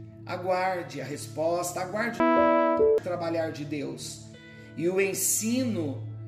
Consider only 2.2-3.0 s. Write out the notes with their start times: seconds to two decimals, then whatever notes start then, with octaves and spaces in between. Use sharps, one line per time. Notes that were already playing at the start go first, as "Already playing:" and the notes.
Already playing: B3 E4
2.36 D5
2.79 A4